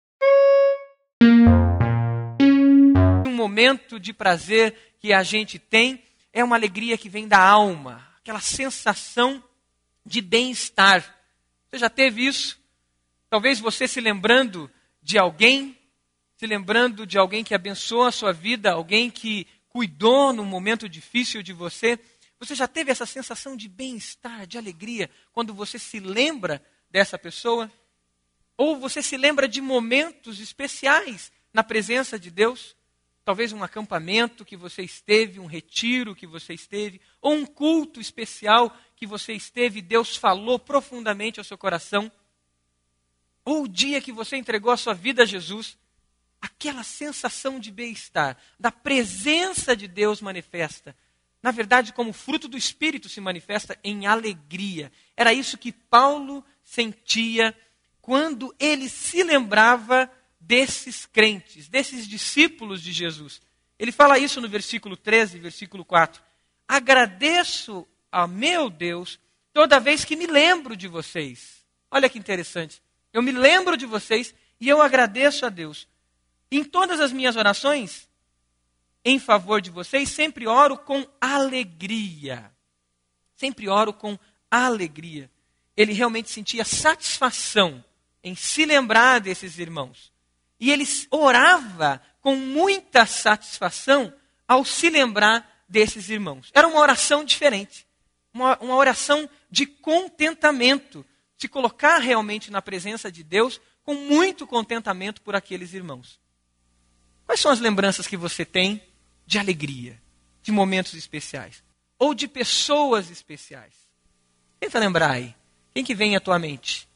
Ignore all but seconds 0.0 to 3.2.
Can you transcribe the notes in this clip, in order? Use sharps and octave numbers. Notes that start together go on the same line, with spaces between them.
C#5
A#3
F2
A#2
C#4
F#2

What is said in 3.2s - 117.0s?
um momento de prazer que a gente tem. É uma alegria que vem da alma, aquela sensação de bem-estar. Você já teve isso? Talvez você se lembrando de alguém, se lembrando de alguém que abençoou a sua vida, alguém que cuidou num momento difícil de você. Você já teve essa sensação de bem-estar, de alegria, quando você se lembra dessa pessoa? Ou você se lembra de momentos especiais na presença de Deus? Talvez um acampamento que você esteve, um retiro que você esteve, ou um culto especial que você esteve, Deus falou profundamente ao seu coração. Ou o dia que você entregou a sua vida a Jesus aquela sensação de bem-estar, da presença de Deus manifesta. Na verdade, como fruto do Espírito se manifesta em alegria. Era isso que Paulo sentia quando ele se lembrava desses crentes, desses discípulos de Jesus. Ele fala isso no versículo 13, versículo 4. Agradeço a meu Deus toda vez que me lembro de vocês. Olha que interessante. Eu me lembro de vocês e eu agradeço a Deus em todas as minhas orações em favor de vocês, sempre oro com alegria. Sempre oro com alegria. Ele realmente sentia satisfação em se lembrar desses irmãos. E ele orava com muita satisfação ao se lembrar desses irmãos. Era uma oração diferente. Uma, uma oração de contentamento. Se colocar realmente na presença de Deus com muito contentamento por aqueles irmãos. Quais são as lembranças que você tem de alegria, de momentos especiais? Ou de pessoas especiais? Tenta lembrar aí. Quem que vem à tua mente?